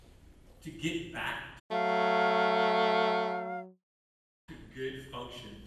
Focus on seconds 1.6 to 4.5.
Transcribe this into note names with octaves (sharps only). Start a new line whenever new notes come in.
F#3 A3 F5